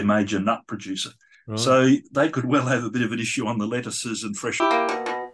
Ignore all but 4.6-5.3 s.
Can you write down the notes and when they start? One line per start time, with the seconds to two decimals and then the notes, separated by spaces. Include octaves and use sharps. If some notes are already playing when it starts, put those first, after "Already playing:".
Already playing: E4 G4
4.71 A#3
4.89 B2
5.06 B2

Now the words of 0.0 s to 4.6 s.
major nut producer. Right. So they could well have a bit of an issue on the lettuces and fresh